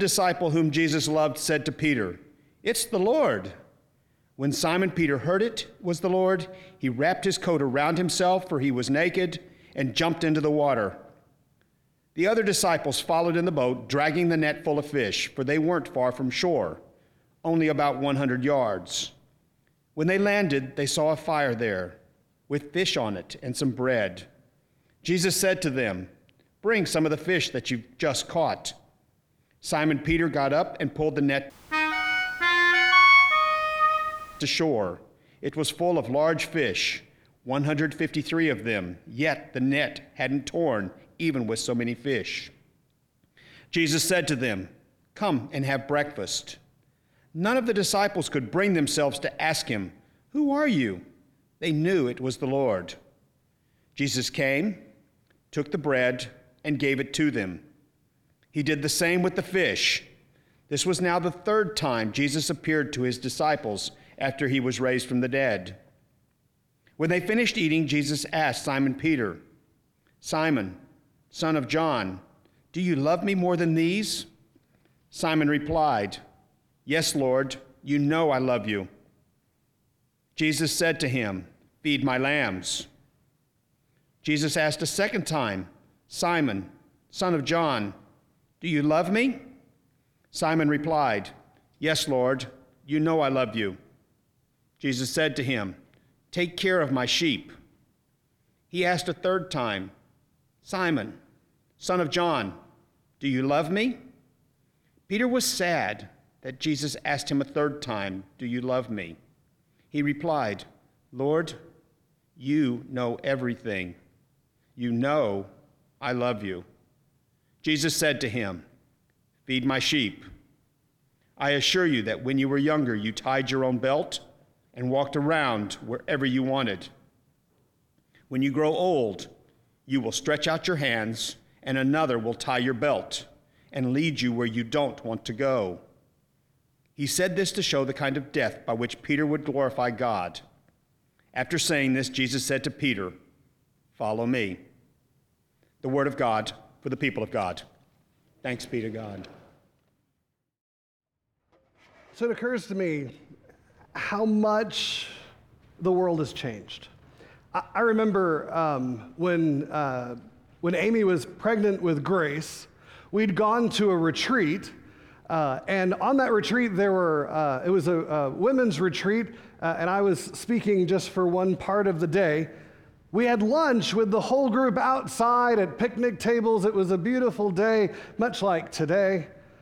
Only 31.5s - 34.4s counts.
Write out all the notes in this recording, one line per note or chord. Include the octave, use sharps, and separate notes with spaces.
D#4
F#5
F4
F#5
C#6
D#5